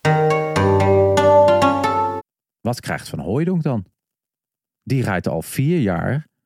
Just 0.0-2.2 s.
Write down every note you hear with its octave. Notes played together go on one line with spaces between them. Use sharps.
D#3
C#5
G2
G3
D4
F4
C#4
A4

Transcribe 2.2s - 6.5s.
Wat krijgt Van Hooijdonk dan? Die rijdt al vier jaar